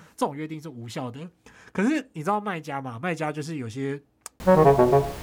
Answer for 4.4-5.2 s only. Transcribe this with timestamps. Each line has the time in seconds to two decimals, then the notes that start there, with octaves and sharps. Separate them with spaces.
4.47 F#3
4.56 D#3
4.65 C#3
4.78 B2
4.92 C#3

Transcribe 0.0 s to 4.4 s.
这种约定是无效的。可是你知道卖家嘛？卖家就是有些，